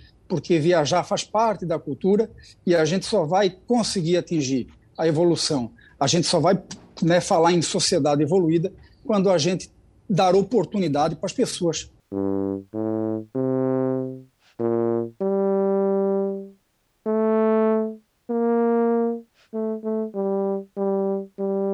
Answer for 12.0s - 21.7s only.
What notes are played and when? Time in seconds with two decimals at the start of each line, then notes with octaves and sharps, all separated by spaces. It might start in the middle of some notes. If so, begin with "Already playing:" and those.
12.12 G2
12.74 A2
13.36 C3
14.60 A#2
15.21 G3
17.07 A3
18.30 A#3
19.54 A3
19.84 A3
20.15 G3
20.77 G3
21.39 G3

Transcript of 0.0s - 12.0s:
porque viajar faz parte da cultura e a gente só vai conseguir atingir a evolução. A gente só vai né, falar em sociedade evoluída quando a gente dar oportunidade para as pessoas